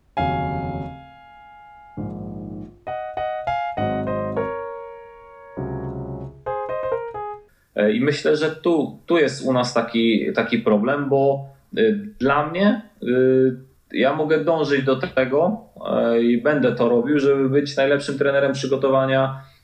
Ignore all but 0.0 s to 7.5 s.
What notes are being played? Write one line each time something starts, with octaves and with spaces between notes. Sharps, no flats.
F1 D#2 C#3 F#3 C#4 F5 G#5
A#1 G#2 D#3
D#5 F#5
D#5 F#5
F5 G#5
G#1 G#2 F#3 C4 D#5 F#5
C5 D#5
A#4 C#5
C#2 C3 F#3 C#4
G#4 C5
C5 D#5
C5
A#4
G#4